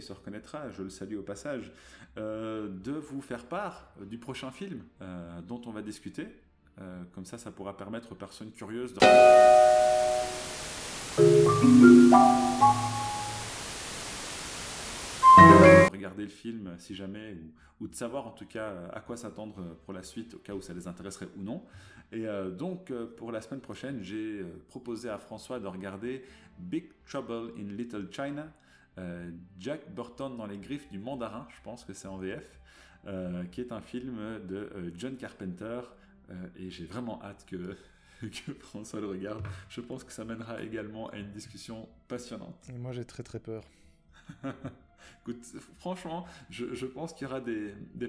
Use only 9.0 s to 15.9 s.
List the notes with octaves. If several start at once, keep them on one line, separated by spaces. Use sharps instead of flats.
F#4 D#5
C3 D#3 F4 G#4
A2 D6
B3 C#4
B3 F4 F#4 F6
E5 F#5 G5 B5 D6
A2 G#5 C#6
C6
F#2 E3 E5 A#6
G3 D#4 C5
F#3 C#5 C7 D7